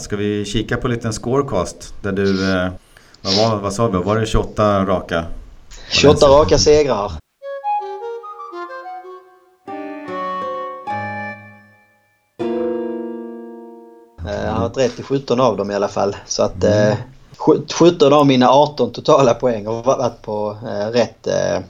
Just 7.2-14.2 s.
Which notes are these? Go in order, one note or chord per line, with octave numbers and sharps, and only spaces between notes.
C#5
G#5
G4
A#4
D#6
D6
F4
C5
F#5
F#4
D4 D#4 G4
F#3 F#4
C5
G#2 D5 G#5
A#3 E4 F4 B4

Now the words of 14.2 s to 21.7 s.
Eh, han har varit rätt i 17 av dem i alla fall. Så att mm. 17 av mina 18 totala poäng har varit på rätt